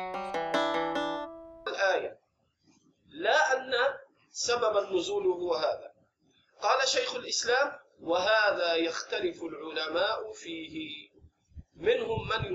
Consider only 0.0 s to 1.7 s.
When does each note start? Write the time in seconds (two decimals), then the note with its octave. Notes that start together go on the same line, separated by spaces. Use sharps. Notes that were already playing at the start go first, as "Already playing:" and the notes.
Already playing: F#3 F#4
0.14 G3
0.34 E3
0.54 D4 E4
0.74 E3
0.95 D4